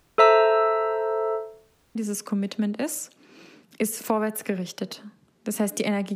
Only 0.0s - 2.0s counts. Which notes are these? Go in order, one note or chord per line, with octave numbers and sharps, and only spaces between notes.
A4 C5 E5 A#5 E6